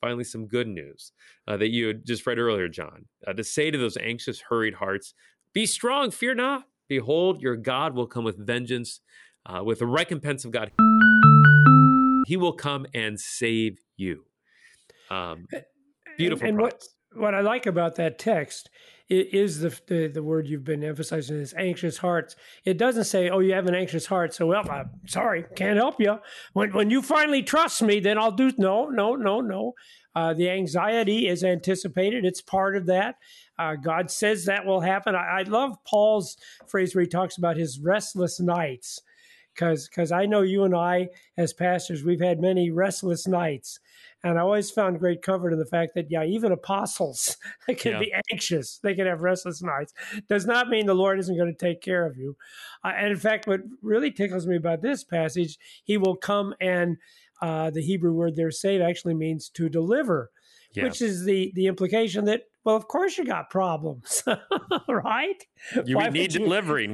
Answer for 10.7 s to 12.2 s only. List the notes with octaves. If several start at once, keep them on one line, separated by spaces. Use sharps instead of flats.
A3 E6
F#6
D3 E6
F#6
C4 E6